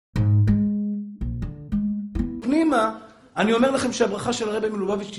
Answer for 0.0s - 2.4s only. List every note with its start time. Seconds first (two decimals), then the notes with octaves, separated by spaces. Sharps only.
0.16 G#2
0.47 G#3
1.21 A#1
1.42 D3
1.72 G#3
2.15 B3 E4